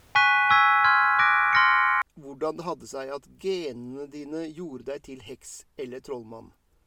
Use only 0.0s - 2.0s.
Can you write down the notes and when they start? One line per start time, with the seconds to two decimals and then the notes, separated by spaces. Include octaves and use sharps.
0.15 G#5 C#6 F#6 B6 D#7
0.49 G#5 C#6 E6 G#6 B6
0.84 C6 F6 G#6
1.19 D6 F#6 A#6 D7
1.53 C6 F6 A#6 C#7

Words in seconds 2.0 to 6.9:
hvordan det hadde seg at genene dine gjorde deg til heks eller trollmann,